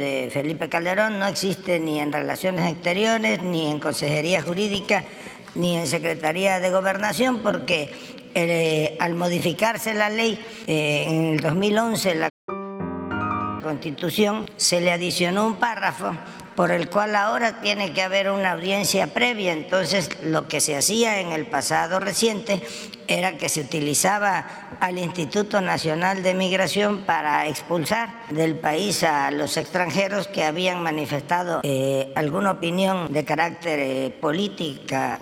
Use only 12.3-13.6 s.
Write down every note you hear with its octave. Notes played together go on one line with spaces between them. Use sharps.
G3 D6
F2
G#2 F6
D#6
D6
D#6